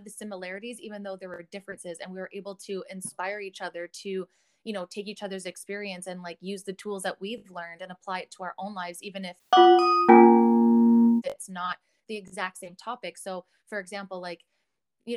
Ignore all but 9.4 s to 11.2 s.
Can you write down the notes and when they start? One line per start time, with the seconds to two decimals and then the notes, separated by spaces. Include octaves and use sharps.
9.53 F4 F#5 D6
9.79 D#6
10.09 A#3 C#4 F4 G#5